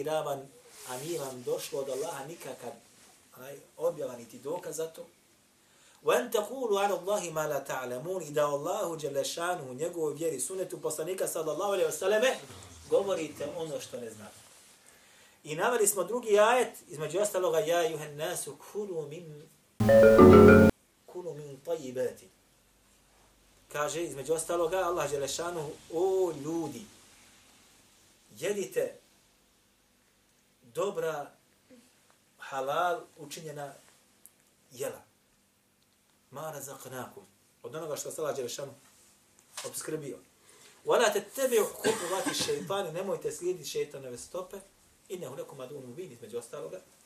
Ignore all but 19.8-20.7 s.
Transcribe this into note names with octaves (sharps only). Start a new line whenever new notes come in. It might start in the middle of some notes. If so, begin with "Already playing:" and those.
Already playing: A2 G#3 G#4
C#5
A4
F#2 D3 A3 F#4
G#4
A4